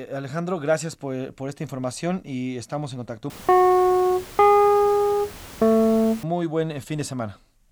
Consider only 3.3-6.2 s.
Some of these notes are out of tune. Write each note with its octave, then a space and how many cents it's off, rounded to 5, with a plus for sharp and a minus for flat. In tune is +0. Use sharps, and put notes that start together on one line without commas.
F#4 -20
G#4 -25
A3 +20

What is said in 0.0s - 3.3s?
Eh, Alejandro, gracias por, por esta información y estamos en contacto.